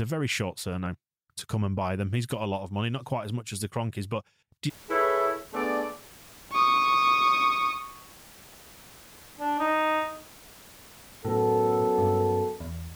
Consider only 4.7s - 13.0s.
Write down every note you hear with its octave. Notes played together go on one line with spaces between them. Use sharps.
E4 G#4 A4 B4 C#5 E5
A3 B3 D4 G#4 A4 D5
C#6 D#6
D4
D#4
F#2 A2 B3 A4
G2
E2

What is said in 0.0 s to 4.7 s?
very short surname, to come and buy them. He's got a lot of money, not quite as much as the Kroenkes, but do